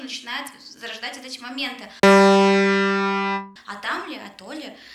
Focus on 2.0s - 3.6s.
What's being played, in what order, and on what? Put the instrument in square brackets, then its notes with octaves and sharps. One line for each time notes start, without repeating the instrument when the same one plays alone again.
[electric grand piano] G3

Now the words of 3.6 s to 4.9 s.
А там ли, а то ли.